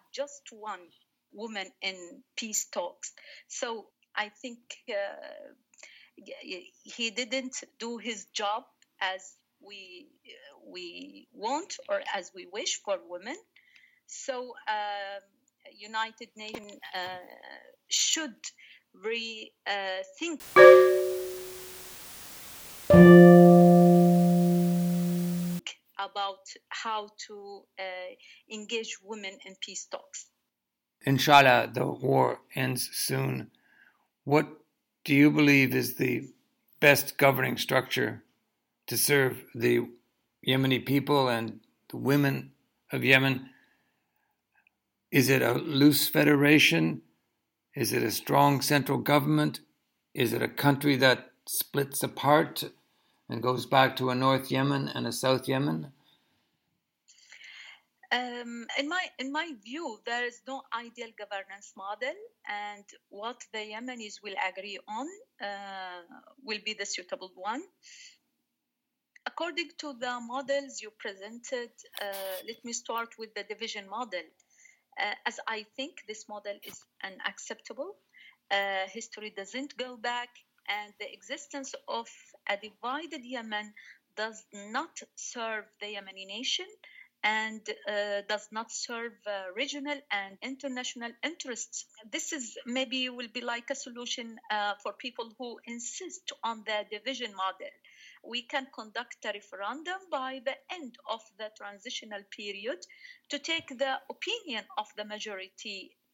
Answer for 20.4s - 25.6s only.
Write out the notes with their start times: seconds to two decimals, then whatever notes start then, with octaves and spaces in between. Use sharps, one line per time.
20.56 F#4 C5 D5
22.90 F3 D5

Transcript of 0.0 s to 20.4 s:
just one woman in peace talks. So I think uh, he didn't do his job as we we want or as we wish for women. So uh, United Nations uh, should rethink uh,